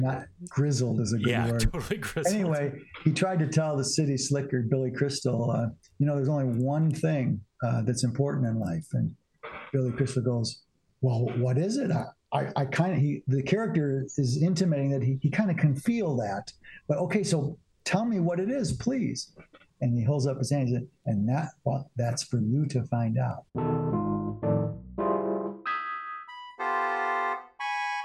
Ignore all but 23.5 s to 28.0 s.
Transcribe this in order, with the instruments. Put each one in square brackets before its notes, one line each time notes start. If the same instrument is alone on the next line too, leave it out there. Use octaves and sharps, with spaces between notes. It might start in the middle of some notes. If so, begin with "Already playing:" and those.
[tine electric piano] E2 B2 D#3 A4
G#1 G#2 F4
F2 A2 D#3 A4 D5
B1
G3 E4 F4 G#4 C5
D#6 E6 G6 G#6 B6
[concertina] B5
B3 F4 G4 A4 C5
G#5 B5 C#6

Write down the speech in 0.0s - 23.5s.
not grizzled is a good yeah, word. totally grizzled. Anyway, he tried to tell the City Slicker Billy Crystal, uh, you know, there's only one thing uh, that's important in life, and Billy Crystal goes, "Well, what is it?" I, I, I kind of he the character is intimating that he, he kind of can feel that. But okay, so tell me what it is, please. And he holds up his hand and says, and that well, that's for you to find out